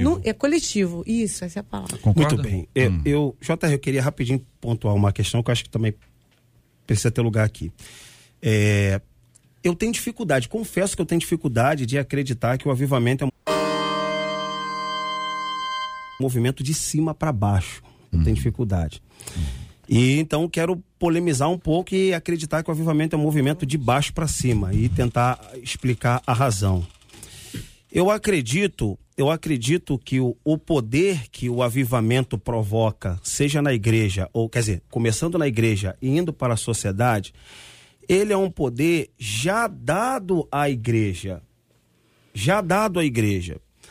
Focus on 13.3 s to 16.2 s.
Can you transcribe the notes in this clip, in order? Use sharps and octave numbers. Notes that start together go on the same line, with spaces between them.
D#3 G3 D4 D#5 C6 G6